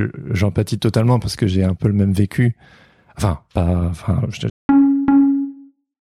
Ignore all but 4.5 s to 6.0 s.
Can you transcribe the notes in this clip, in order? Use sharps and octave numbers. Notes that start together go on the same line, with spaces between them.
C#4
C#4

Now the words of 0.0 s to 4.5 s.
j'empathie totalement parce que j'ai un peu le même vécu. Enfin, pas, enfin,